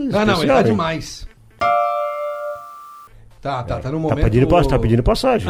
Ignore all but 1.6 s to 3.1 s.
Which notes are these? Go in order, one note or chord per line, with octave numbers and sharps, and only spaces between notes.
D5 F5 D6 E6